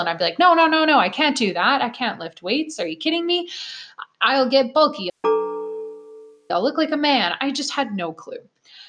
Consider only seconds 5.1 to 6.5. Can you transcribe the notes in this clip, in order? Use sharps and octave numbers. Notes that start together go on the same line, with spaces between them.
D4 A4 B4 A#5 D6